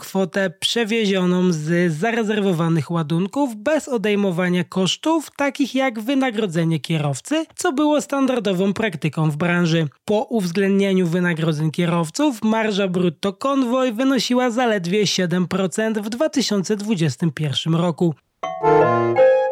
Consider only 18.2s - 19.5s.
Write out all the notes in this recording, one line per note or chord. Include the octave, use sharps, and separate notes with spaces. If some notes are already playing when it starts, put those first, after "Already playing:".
E5 F#5 C#6
D#3 F4 A4
A#2 F4 B4 D#5 E5
A#4 C5 G5 G#5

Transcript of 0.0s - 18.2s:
kwotę przewiezioną z zarezerwowanych ładunków bez odejmowania kosztów takich jak wynagrodzenie kierowcy, co było standardową praktyką w branży. Po uwzględnieniu wynagrodzeń kierowców marża brutto Convoy wynosiła zaledwie 7% w 2021 roku.